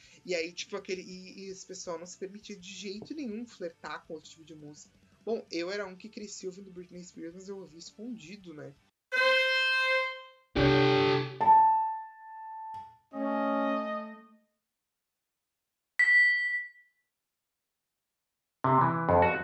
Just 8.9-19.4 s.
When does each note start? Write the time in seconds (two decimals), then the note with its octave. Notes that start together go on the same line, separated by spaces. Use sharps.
9.11 C5
10.57 C3 D4 G4 A4 C#5 G6
11.41 A5
13.14 A3 C#4 D#5
15.99 B6
18.64 C3
18.81 E3
19.09 F2
19.22 F#4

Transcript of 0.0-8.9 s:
E aí, tipo, aquele. E, e esse pessoal não se permitia de jeito nenhum flertar com outro tipo de música. Bom, eu era um que cresci ouvindo Britney Spears, mas eu ouvi escondido, né?